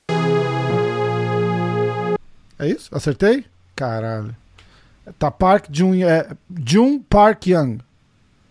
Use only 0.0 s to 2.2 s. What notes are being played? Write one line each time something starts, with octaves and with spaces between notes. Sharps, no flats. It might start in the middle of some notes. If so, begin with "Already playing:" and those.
C3 E3 G#4
A#2 F3